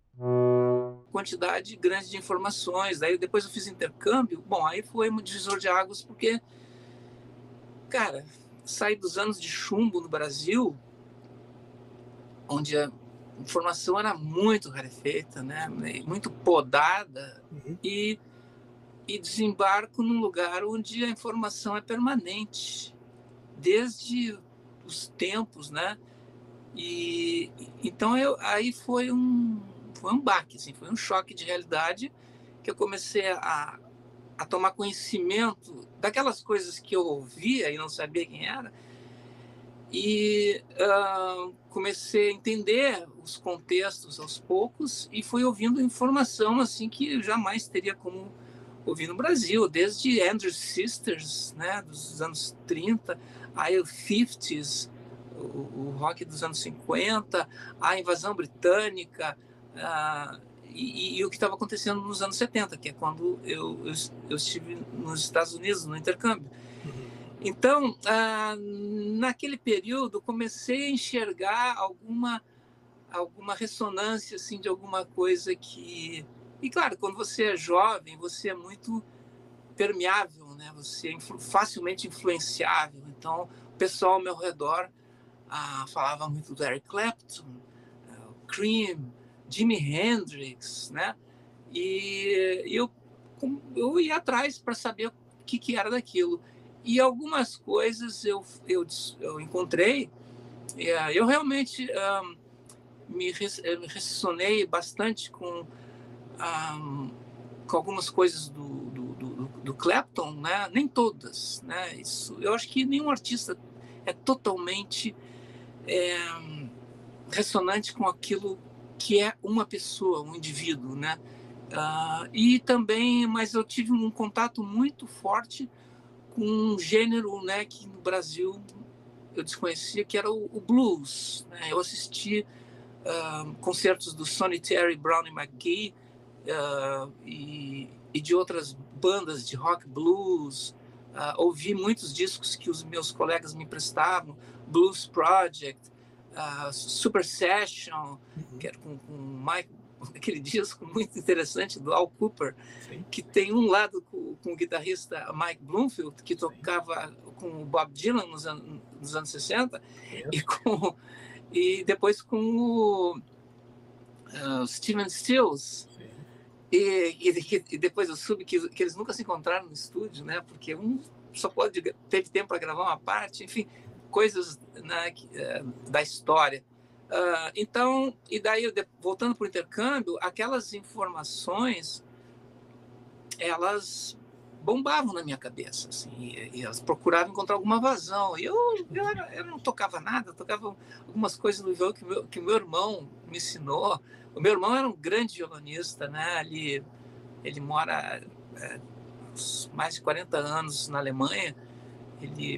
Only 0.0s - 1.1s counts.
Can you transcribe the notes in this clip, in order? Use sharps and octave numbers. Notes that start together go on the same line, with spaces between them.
B2